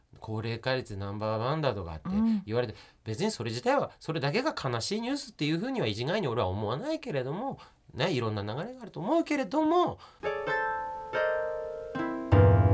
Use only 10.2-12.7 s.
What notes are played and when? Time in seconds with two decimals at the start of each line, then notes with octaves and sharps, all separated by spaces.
10.23 G#4 A4 C#5 D5
10.46 A4 C5 A5 E6 G6 A6
11.13 A4 A#4 C5 D5 D#5
11.95 C4 E4
12.31 E2 G2 A#2 A#3 F4